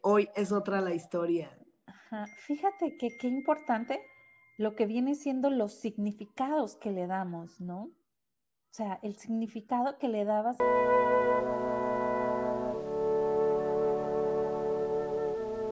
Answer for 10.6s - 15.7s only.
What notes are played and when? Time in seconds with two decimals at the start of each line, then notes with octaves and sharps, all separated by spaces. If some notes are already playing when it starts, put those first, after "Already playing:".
Already playing: B2 A3 B4
11.42 B4
12.73 D3 F#3 A3 A4
14.04 A4
15.35 B2 A3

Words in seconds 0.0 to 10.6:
hoy es otra la historia. Fíjate que qué importante lo que viene siendo los significados que le damos, ¿no? O sea, el significado que le dabas